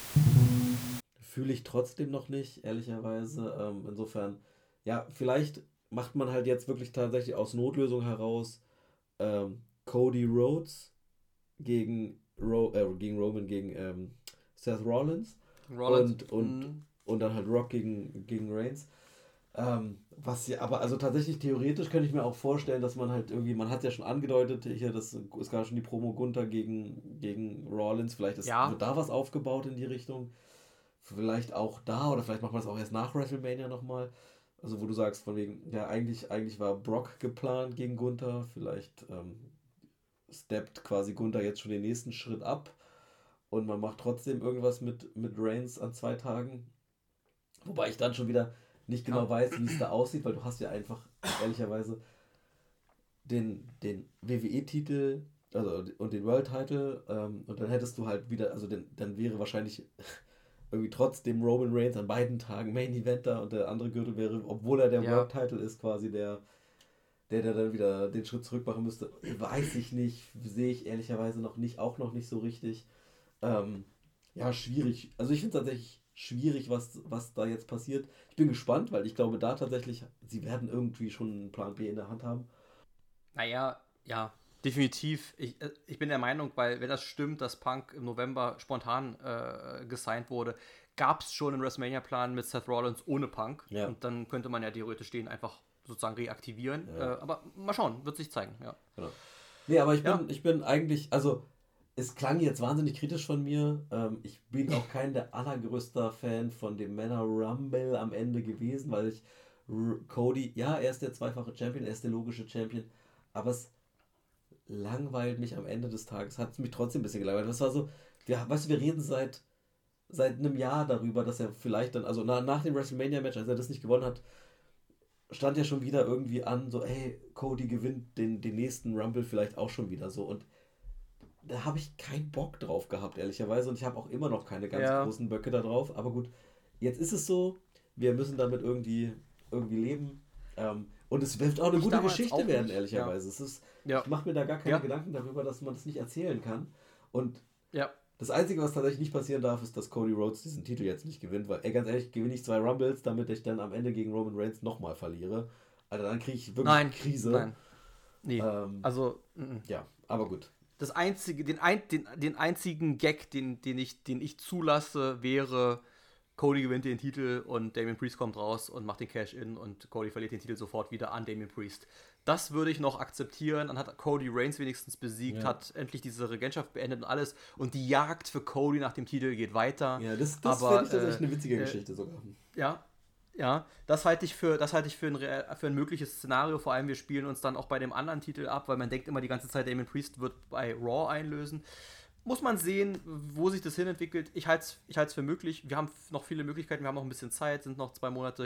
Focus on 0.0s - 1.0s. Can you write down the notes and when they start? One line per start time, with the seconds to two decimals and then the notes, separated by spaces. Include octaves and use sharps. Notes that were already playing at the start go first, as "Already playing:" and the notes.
0.16 D3
0.26 A#2
0.36 B2
0.46 B3